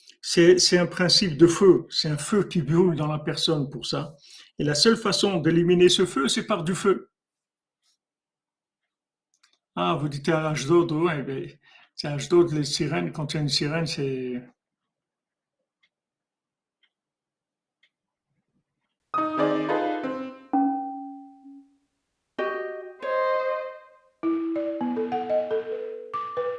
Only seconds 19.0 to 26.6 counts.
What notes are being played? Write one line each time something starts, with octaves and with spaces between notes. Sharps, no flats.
D#4 D#6
D#3 C4 D#4 G#4 D5
D#4 F4 G#4 A4 B4
C4
C#4
F#4 G4 D#5
C5 C#5 D#5
E4
D5
B3
A4
F#5
D#5
A4
B4
D6
B4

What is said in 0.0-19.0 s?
c'est un principe de feu. C'est un feu qui brûle dans la personne pour ça. Et la seule façon d'éliminer ce feu, c'est par du feu. Ah, vous dites à Ashdod, oui, mais c'est Ashdod, les sirènes, quand il y a une sirène, c'est.